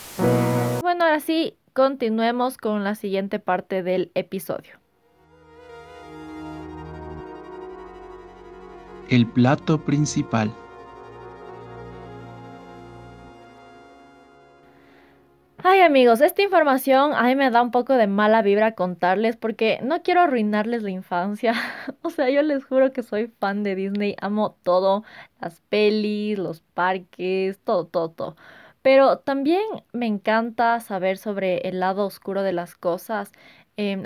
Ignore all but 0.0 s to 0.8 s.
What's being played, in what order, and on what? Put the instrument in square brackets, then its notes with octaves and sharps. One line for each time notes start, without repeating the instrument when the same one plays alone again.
[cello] B2 [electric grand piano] F#3 A#3 E4 B4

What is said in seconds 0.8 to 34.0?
bueno, ahora sí, continuemos con la siguiente parte del episodio. El plato principal. Ay amigos, esta información a mí me da un poco de mala vibra contarles porque no quiero arruinarles la infancia. o sea, yo les juro que soy fan de Disney, amo todo, las pelis, los parques, todo, todo, todo. Pero también me encanta saber sobre el lado oscuro de las cosas, em,